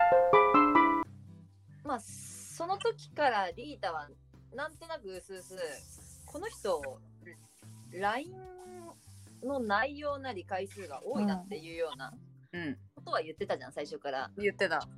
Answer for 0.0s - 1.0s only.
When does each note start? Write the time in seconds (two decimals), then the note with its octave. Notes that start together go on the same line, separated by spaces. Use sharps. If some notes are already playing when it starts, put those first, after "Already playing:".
Already playing: F5 A5
0.12 C5
0.33 G#4 B5 D6
0.54 D4 C6 E6
0.75 E4 B5 D6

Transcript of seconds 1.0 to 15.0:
まあ、その時からリータはなんとなくうすうす、この人、LINE の内容なり回数が多いなっていうようなうん。ことは言ってたじゃん、最初から。言ってた。